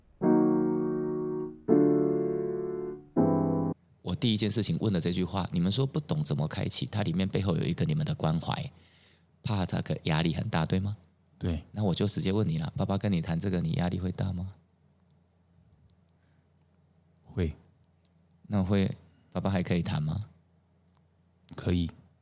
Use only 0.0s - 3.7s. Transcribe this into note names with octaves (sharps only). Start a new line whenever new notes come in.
D#3 F#3 A#3 D#4 F#4
D3 F#3 A3 D4 F4
G2 E3 G#3 C4 E4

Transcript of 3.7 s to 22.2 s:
我第一件事情问的这句话，你们说不懂怎么开启，它里面背后有一个你们的关怀，怕他个压力很大，对吗？对，那我就直接问你了，爸爸跟你谈这个，你压力会大吗？会那会，爸爸还可以谈吗？可以。